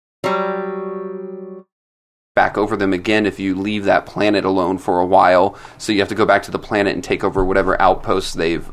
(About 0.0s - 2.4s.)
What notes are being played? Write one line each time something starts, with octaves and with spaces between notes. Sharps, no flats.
F#3 G3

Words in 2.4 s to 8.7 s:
back over them again if you leave that planet alone for a while. So you have to go back to the planet and take over whatever outposts they've